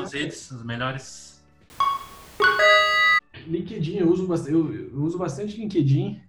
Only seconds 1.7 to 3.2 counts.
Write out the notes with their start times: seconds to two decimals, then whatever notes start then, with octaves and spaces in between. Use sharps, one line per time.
1.80 C#6
2.40 G#4 C#6 F#6
2.59 D#5 D#6 G#6 B6